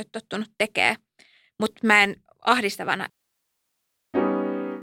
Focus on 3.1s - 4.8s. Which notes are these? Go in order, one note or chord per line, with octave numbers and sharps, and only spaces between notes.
G3 B3 C#4 D#4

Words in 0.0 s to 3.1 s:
ei ole tottunut tekee. Mutta mä en ahdistavana